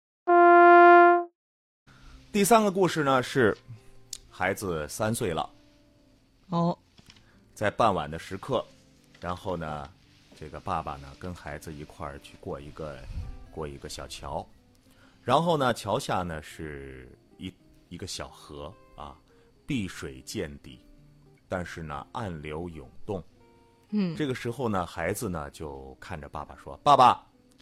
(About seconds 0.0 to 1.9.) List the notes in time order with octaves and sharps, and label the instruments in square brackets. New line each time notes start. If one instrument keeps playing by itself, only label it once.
[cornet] F4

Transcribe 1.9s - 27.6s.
第三个故事呢是孩子三岁了，哦，在傍晚的时刻，然后呢，这个爸爸呢跟孩子一块儿去过一个过一个小桥，然后呢，桥下呢是一一个小河啊，碧水见底，但是呢暗流涌动。嗯，这个时候呢，孩子呢就看着爸爸说：“爸爸，